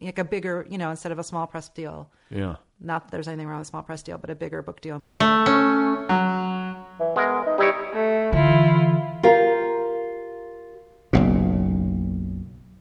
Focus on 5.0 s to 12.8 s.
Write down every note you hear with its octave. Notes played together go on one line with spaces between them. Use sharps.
A3
C#4
F#3
E3
G#3 B3 A#4
D#4
G3 D#4 E4 C#5
A3
D3 E3 E4 F4
F4 G4 A#4 F5
F#1 B1 A#2